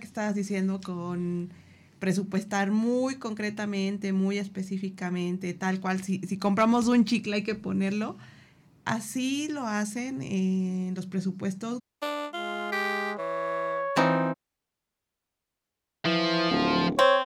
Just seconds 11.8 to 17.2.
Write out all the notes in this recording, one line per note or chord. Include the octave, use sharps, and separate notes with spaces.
D4
G#3 F4
G4
E3 C#5
E3 F3 C4 D#4
E3 F3
D1
C4 C#5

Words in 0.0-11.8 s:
que estabas diciendo con presupuestar muy concretamente, muy específicamente, tal cual, si, si compramos un chicle hay que ponerlo, Así lo hacen en los presupuestos